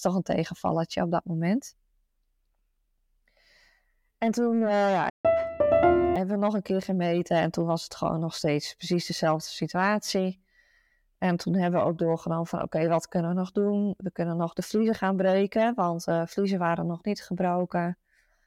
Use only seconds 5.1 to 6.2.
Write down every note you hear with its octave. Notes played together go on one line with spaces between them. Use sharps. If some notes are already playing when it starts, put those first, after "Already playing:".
E5
D5
E5
F4 F5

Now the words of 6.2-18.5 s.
hebben we nog een keer gemeten en toen was het gewoon nog steeds precies dezelfde situatie. En toen hebben we ook doorgenomen van oké, wat kunnen we nog doen? We kunnen nog de vliezen gaan breken, want uh, vliezen waren nog niet gebroken.